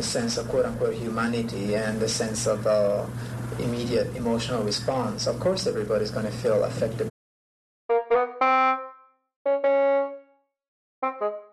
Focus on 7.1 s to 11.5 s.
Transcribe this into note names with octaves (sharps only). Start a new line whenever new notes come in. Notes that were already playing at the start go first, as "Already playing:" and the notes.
A#3
A#3
B3
C4
C#4
C#4
C4
G#3